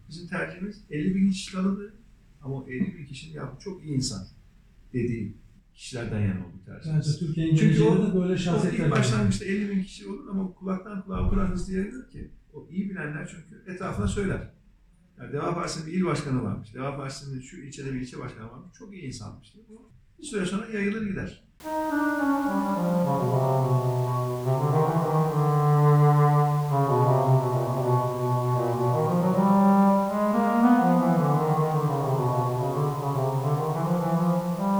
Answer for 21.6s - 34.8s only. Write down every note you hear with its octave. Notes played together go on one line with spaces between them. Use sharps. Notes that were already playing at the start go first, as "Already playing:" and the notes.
D#4
D4
C#4
C#4
G3
G3
F3
C#3
B2
C3
B2
C3
D3
D#3
E3
D#3
D3
C#3
B2
C3
C3
B2
A#2
B2
C3
B2
B2
B2
A#2
B2
D#3
F3
F#3
G3
G#3
A#3
B3
F3
E3
D3
D#3
D#3
D3
C#3
C3
B2
B2
B2
C#3
D3
C#3
C3
D3
D#3
E3
F3
E3
F3
G3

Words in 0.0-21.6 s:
Bizim tercihimiz 50 bin kişi tanıdığı ama o 50 bin kişinin ya bu çok iyi insan dediği kişilerden yana oldu tercihimiz. Bence Türkiye'nin Çünkü o- de böyle şahsiyetler ilk başlangıçta 50 bin kişi olur ama kulaktan kulağa o kadar hızlı yayılır ki. O iyi bilenler çünkü etrafına söyler. Yani Deva Partisi'nin bir il başkanı varmış. Deva Partisi'nin şu ilçede bir ilçe başkanı varmış. Çok iyi insanmış. diye. Bu bir süre sonra yayılır gider.